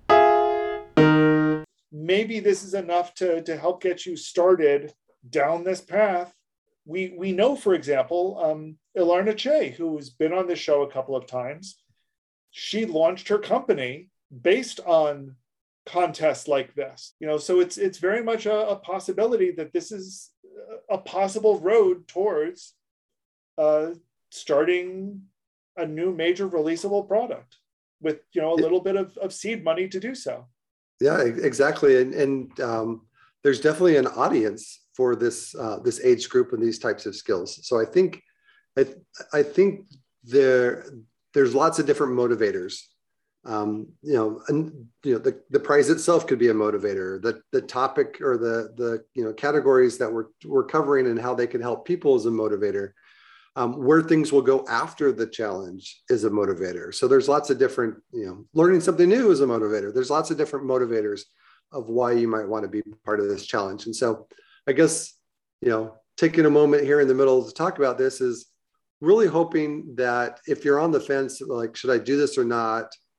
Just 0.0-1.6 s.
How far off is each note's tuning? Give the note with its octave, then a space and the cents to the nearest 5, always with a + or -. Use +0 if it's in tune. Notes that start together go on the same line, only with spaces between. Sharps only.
F4 +0 G#4 +0 E5 +0
D#3 -10 A#4 +0